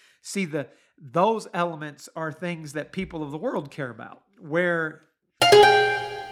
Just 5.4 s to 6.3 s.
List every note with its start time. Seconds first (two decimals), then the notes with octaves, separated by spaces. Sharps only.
5.42 F5
5.52 G#4
5.63 G5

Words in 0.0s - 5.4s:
See, the those elements are things that people of the world care about, where